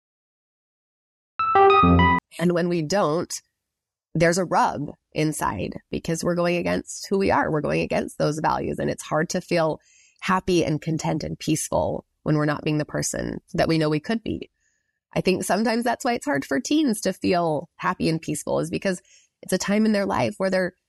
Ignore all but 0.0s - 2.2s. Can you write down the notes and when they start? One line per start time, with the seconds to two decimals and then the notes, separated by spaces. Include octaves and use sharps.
1.39 E6
1.55 G4
1.70 D#6
1.83 F2
1.99 B5